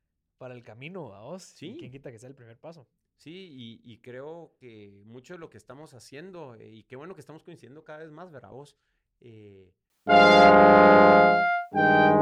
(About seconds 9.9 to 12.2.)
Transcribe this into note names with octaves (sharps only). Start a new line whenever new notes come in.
G2 F3 G#3 F5
F5
G2 D#3 G#3 G5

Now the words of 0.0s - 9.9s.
para el camino, a vos. Sí. ¿Quién quita que sea el primer paso? Sí, y, creo que mucho de lo que estamos haciendo, eh, y qué bueno que estamos coincidiendo cada vez más, ¿verdad? Vos, eh,